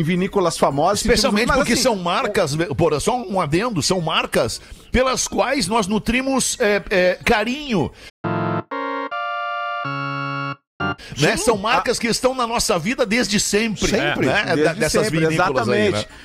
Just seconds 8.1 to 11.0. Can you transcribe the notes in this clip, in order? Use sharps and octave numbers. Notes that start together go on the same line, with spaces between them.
A2 D#3 F3 E4
C#4 A#4 C5
D5 F5
C#3 C#6 E6 F6
F#2 D3 G3 F5 F6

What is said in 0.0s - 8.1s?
vinícolas famosas. Especialmente muito, porque mas, são assim, marcas, porra, só um adendo, são marcas pelas quais nós nutrimos é, é, carinho,